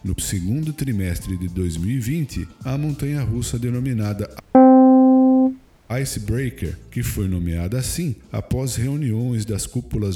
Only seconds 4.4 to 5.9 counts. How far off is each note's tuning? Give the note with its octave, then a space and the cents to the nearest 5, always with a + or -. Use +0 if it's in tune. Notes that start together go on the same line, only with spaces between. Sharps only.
C4 -10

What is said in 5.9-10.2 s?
Icebreaker, que foi nomeada assim após reuniões das cúpulas